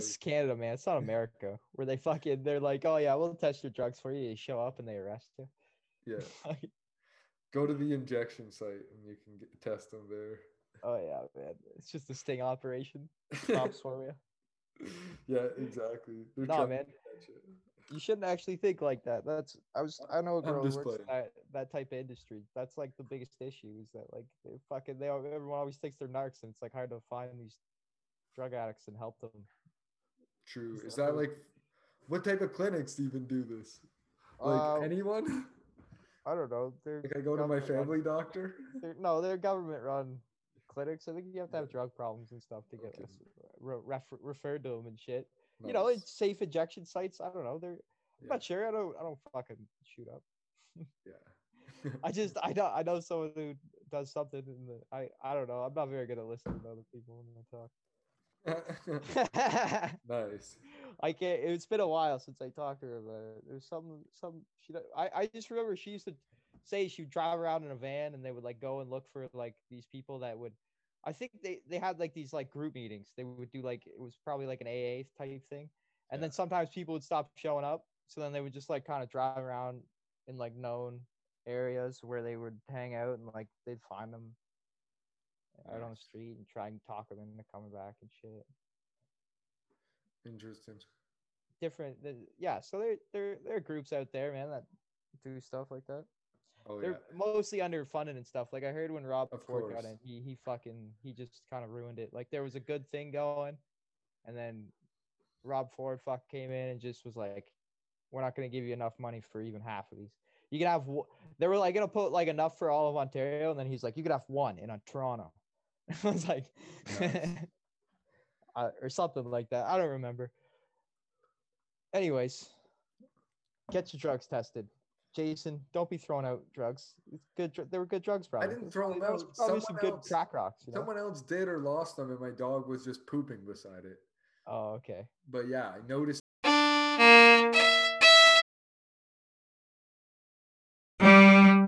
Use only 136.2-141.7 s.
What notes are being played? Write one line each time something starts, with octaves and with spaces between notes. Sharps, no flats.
D4
A#3
E5
E5
G3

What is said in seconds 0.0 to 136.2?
This is Canada, man. It's not America where they fucking they're like, oh yeah, we'll test your drugs for you. You show up and they arrest you. Yeah. Go to the injection site and you can get, test them there. Oh yeah, man. It's just a sting operation. Cops for you. yeah, exactly. They're Nah, man. You shouldn't actually think like that. That's I was I know a girl works in that, that type of industry. That's like the biggest issue is that like they fucking they everyone always thinks they're narcs and it's like hard to find these drug addicts and help them. True. Is Is that that like what type of clinics even do this? Like Uh, anyone? I don't know. They're Like I go to my government run- family doctor. They're, no, they're government run clinics. I think you have to have drug problems and stuff to get Okay. us re- ref- referred to them and shit. You know, it's safe injection sites. I don't know. They're I'm not sure. I don't. I don't fucking shoot up. yeah. I just I know I know someone who does something in the I I don't know. I'm not very good at listening to other people when they talk. nice. I can't. It's been a while since I talked to her, but there's some some she. I I just remember she used to say she would drive around in a van and they would like go and look for like these people that would. I think they they had like these like group meetings. They would do like it was probably like an AA type thing, and then sometimes people would stop showing up. So then they would just like kind of drive around in like known areas where they would hang out and like they'd find them out on the street and try and talk them into coming back and shit. Interesting. different yeah so there there there are groups out there man that do stuff like that Oh they're yeah. mostly underfunded and stuff. Like i heard when rob Of ford got in he he fucking he just kind of ruined it. Like there was a good thing going and then rob ford fuck came in and just was like we're not going to give you enough money for even half of these. You can have they were like going to put like enough for all of ontario and then he's like you could have one in toronto. I was like Nice. uh, or something like that. I don't remember. Anyways get your drugs tested jason don't be throwing out drugs it's good they were good drugs probably I didn't throw 'em probably- out. probably some Someone good else- crack rocks you know? Someone else did or lost them, and my dog was just pooping beside it. oh okay But yeah, I noticed.